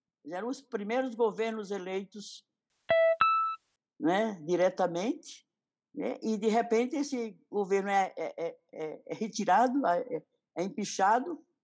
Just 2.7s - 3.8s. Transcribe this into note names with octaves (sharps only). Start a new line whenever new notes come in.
E5
E6